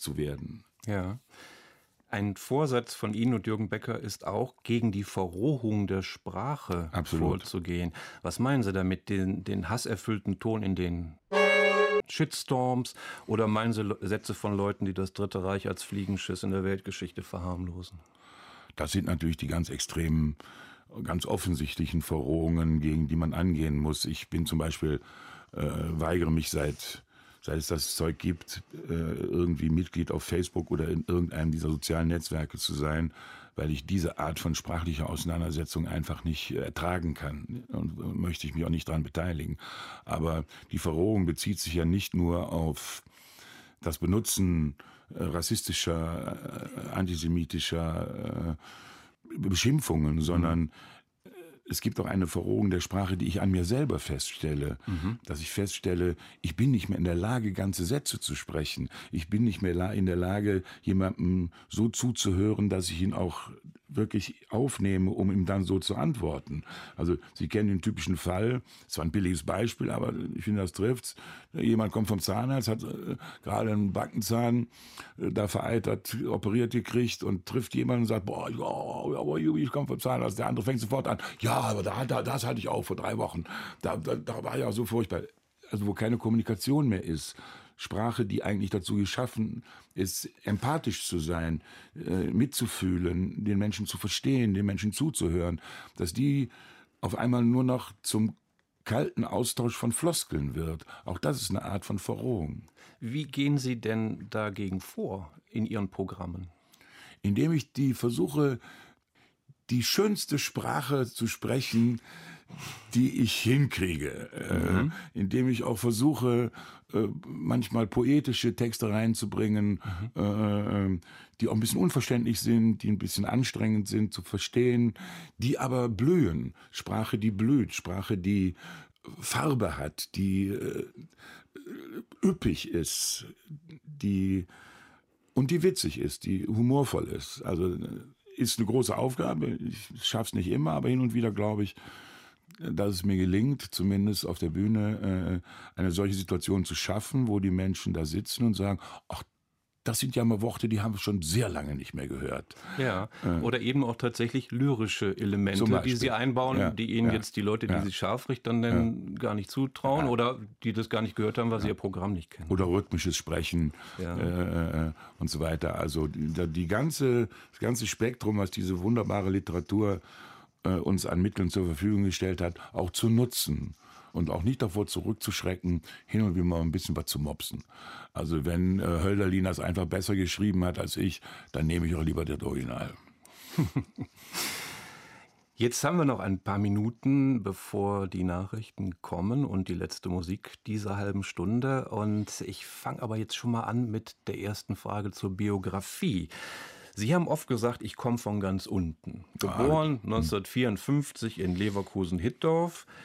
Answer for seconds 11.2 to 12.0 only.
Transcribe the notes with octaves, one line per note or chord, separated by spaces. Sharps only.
G3 G#4 C#5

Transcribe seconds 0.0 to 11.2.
zu werden. Ja. Ein Vorsatz von Ihnen und Jürgen Becker ist auch, gegen die Verrohung der Sprache Absolut. vorzugehen. Was meinen Sie damit? Den, den hasserfüllten Ton in den